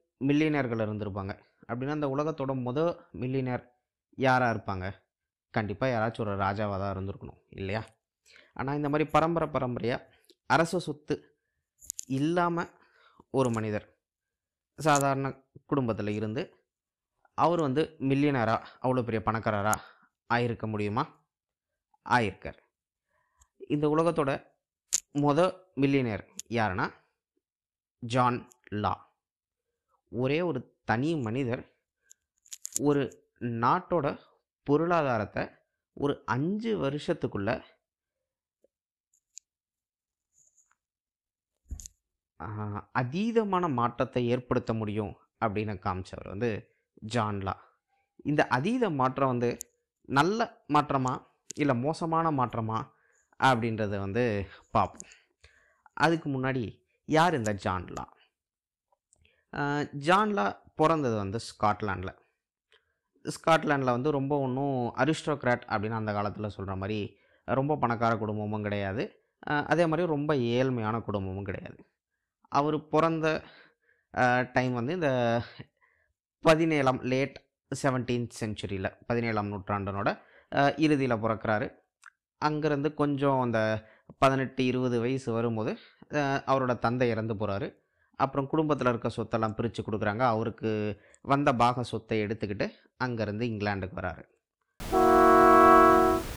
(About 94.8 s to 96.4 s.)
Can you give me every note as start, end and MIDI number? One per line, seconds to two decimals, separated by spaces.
94.93 96.17 58
94.93 96.17 64
94.93 96.17 66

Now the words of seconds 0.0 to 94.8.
மில்லினியர்கள் இருந்திருப்பாங்க. அப்படின்னா அந்த உலகத்தோட முத மில்லினியர் யாராக இருப்பாங்க? கண்டிப்பாக யாராச்சும் ஒரு ராஜாவாக தான் இருந்திருக்கணும் இல்லையா? ஆனால் இந்த மாதிரி பரம்பரை பரம்பரையாக அரச சொத்து இல்லாமல் ஒரு மனிதர் சாதாரண குடும்பத்தில் இருந்து அவர் வந்து மில்லியனரா அவ்வளோ பெரிய பணக்காரரா ஆயிருக்க முடியுமா? ஆயிருக்கார். இந்த உலகத்தோட மொத மில்லியனர் யாருன்னா? John Law. ஒரே ஒரு தனி மனிதர் ஒரு நாட்டோட பொருளாதாரத்தை ஒரு அஞ்சு வருஷத்துக்குள்ள அதீதமான மாற்றத்தை ஏற்படுத்த முடியும் அப்படின்னு காமிச்சவர் வந்து ஜான்லா. இந்த அதீத மாற்றம் வந்து நல்ல மாற்றமா இல்லை மோசமான மாற்றமா அப்படின்றத வந்து பார்ப்போம் அதுக்கு முன்னாடி யார் இந்த ஜான்லா? ஜான்லா பிறந்தது வந்து ஸ்காட்லாண்டில். ஸ்காட்லாண்டில் வந்து ரொம்ப ஒன்றும் அரிஸ்டோக்ராட் அப்படின்னு அந்த காலத்தில் சொல்கிற மாதிரி ரொம்ப பணக்கார குடும்பமும் கிடையாது. அதே மாதிரி ரொம்ப ஏழ்மையான குடும்பமும் கிடையாது. அவர் பிறந்த டைம் வந்து இந்த பதினேழாம் லேட் செவன்டீன்த் செஞ்சுரியில் பதினேழாம் நூற்றாண்டனோட இறுதியில் பிறக்கிறாரு. அங்கேருந்து கொஞ்சம் அந்த பதினெட்டு இருபது வயசு வரும்போது அவரோட தந்தை இறந்து போகிறாரு அப்புறம் குடும்பத்தில் இருக்க சொத்தெல்லாம் பிரித்து கொடுக்குறாங்க. அவருக்கு வந்த பாக சொத்தை எடுத்துக்கிட்டு அங்கேருந்து இங்கிலாண்டுக்கு வராரு.